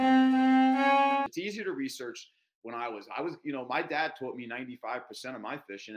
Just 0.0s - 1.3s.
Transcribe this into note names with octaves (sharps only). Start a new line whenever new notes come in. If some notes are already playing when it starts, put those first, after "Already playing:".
Already playing: C4
C4
C#4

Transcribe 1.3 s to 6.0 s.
It's easier to research when I was, I was, you know, my dad taught me 95% of my fishing,